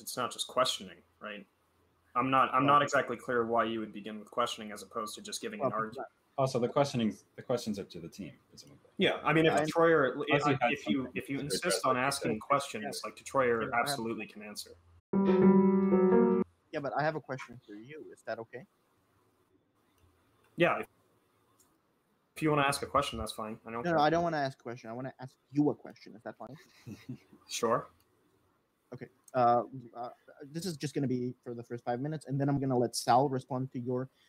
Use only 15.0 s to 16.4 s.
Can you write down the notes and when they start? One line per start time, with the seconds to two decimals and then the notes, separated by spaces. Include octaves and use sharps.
15.13 G3
15.27 F#3
15.42 G3
15.92 F#3
16.12 A#3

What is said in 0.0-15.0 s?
It's not just questioning, right? I'm not. I'm not exactly clear why you would begin with questioning as opposed to just giving well, an argument. Also, the questioning the questions up to the team, presumably. Yeah, I mean, if Troyer, if, if you if you insist on asking questions, like Troyer absolutely can answer.